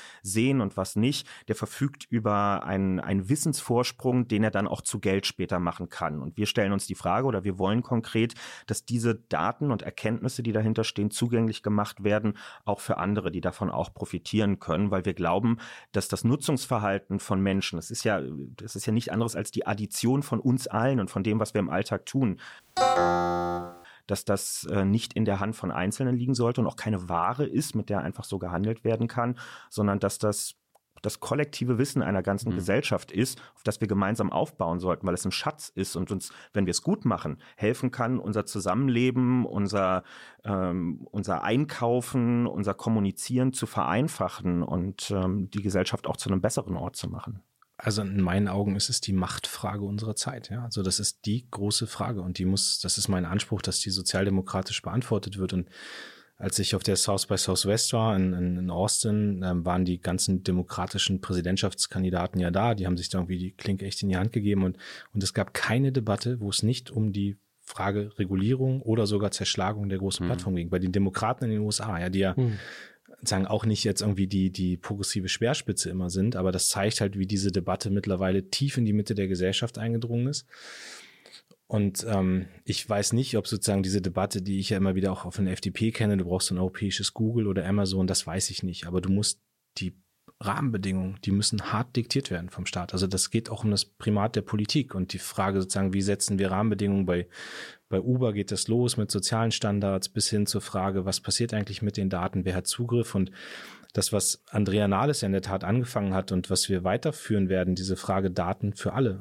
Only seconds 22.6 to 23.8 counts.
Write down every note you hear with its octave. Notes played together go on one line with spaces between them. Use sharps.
C4 F#4
F2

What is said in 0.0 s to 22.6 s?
sehen und was nicht? Der verfügt über einen, einen Wissensvorsprung, den er dann auch zu Geld später machen kann. Und wir stellen uns die Frage oder wir wollen wollen konkret, dass diese Daten und Erkenntnisse, die dahinter stehen, zugänglich gemacht werden, auch für andere, die davon auch profitieren können, weil wir glauben, dass das Nutzungsverhalten von Menschen, das ist ja, das ist ja nicht anderes als die Addition von uns allen und von dem, was wir im Alltag tun,